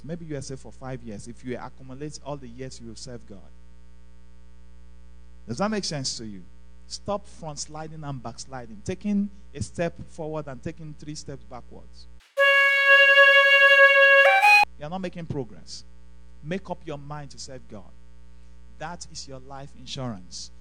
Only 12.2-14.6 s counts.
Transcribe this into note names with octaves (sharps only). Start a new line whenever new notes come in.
C#5
G5
G#5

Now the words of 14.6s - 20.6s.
You are not making progress. Make up your mind to serve God. That is your life insurance.